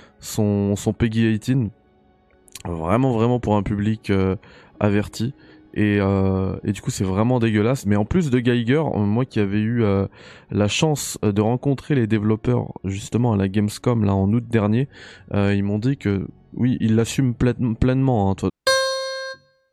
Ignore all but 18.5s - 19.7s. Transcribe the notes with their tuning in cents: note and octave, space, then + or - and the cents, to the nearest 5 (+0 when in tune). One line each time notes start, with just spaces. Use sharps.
C5 +25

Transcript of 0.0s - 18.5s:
son son Peggy 18 vraiment vraiment pour un public averti et, euh, du coup c'est vraiment dégueulasse mais en plus de Geiger euh, moi qui avais eu euh, la chance euh, de rencontrer les développeurs justement à la Gamescom là en août dernier euh, ils m'ont dit que oui ils l'assument plein- pleinement hein.